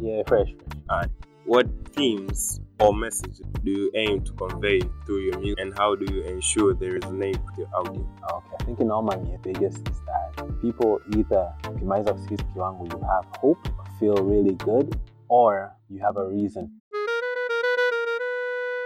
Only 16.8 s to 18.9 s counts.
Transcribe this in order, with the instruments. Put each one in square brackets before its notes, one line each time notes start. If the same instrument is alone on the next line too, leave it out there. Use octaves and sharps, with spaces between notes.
[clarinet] G#4
A#4
B4
B4
A#4
B4
B4
A#4
A#4
B4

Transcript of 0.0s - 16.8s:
Yeah, fresh. fresh. What themes or message do you aim to convey through your music, and how do you ensure they resonate with your audience? Okay, I think in all my biggest is that people either ukimaliza kusikiza kiwango you have hope, feel really good, or you have a reason.